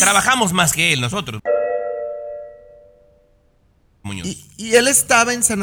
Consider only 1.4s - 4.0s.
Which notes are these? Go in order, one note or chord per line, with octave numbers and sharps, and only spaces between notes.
A#4 B4 D5 F5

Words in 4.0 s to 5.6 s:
Muñoz. Y, y él estaba en San